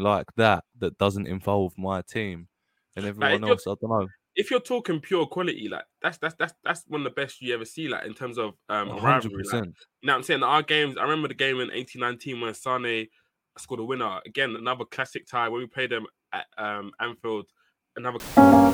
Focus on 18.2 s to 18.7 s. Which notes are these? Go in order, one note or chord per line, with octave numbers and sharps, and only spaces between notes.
G2 A#3 C#4
A#3 C#4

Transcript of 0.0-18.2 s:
like that that doesn't involve my team and everyone you're- else. I don't know. If you're talking pure quality, like that's that's that's that's one of the best you ever see, like in terms of um a hundred rivalry. Like, you know what I'm saying? Our games, I remember the game in 1819 when Sane scored a winner. Again, another classic tie when we played them at um, Anfield, another